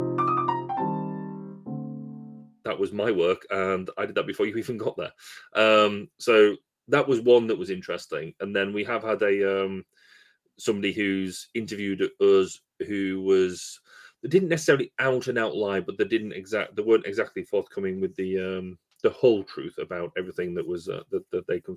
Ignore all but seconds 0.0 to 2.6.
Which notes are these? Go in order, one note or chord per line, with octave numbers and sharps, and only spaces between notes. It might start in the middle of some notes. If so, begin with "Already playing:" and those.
Already playing: C3 F3 C4 D#4
D6
D#6
D6
A#5
G5
D#3 G3 C4 A5
D3 A3 C4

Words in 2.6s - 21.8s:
That was my work, and I did that before you even got there. Um, so that was one that was interesting. And then we have had a um, somebody who's interviewed us who was they didn't necessarily out and out lie, but they didn't exact they weren't exactly forthcoming with the um, the whole truth about everything that was uh, that, that they come